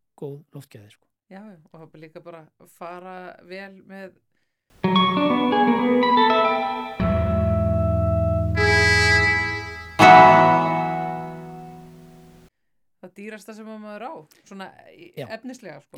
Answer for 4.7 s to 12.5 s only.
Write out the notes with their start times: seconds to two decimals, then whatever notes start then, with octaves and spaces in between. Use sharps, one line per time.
4.84 F#3
4.96 C#6
5.17 D4
5.30 B3
5.52 G#4
5.67 A#3
5.79 B3
6.03 B5
6.17 A4
6.30 E5
6.45 G5
7.00 E2 G#2 F#3 E5
8.57 E4 G#4
9.99 E3 F#3 B3 F#4 E5